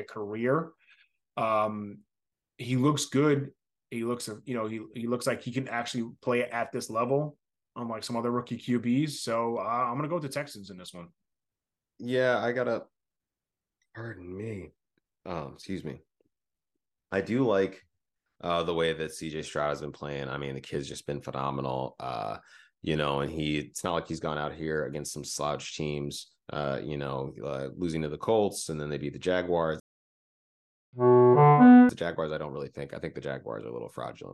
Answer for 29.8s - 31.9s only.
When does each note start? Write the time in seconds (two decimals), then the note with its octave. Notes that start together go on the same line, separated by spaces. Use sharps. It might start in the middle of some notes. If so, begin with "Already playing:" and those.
30.96 B2
31.35 D3
31.59 B3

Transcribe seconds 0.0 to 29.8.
a career. Um, he looks good. He looks, you know, he he looks like he can actually play at this level, unlike some other rookie QBs. So uh, I'm gonna go with the Texans in this one. Yeah, I gotta. Pardon me. Oh, excuse me. I do like uh, the way that CJ Stroud has been playing. I mean, the kid's just been phenomenal. Uh, you know, and he it's not like he's gone out here against some slouch teams. Uh, you know, uh, losing to the Colts and then they beat the Jaguars.